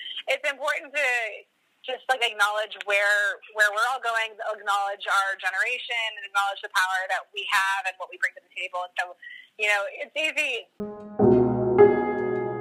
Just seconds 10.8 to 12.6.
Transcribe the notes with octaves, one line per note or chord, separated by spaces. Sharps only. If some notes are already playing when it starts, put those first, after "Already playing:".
Already playing: G#3
C#2 B2 G#3
G#4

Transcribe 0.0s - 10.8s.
it's important to just like acknowledge where where we're all going, acknowledge our generation, and acknowledge the power that we have and what we bring to the table. And so, you know, it's easy.